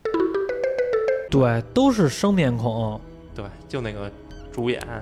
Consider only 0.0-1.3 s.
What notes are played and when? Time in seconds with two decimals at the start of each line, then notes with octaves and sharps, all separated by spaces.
0.05 A4
0.14 E4
0.20 F#4
0.34 G4
0.49 B4
0.64 C5
0.78 B4
0.93 A4
1.08 C5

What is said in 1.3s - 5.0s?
对，都是生面孔。对，就那个主演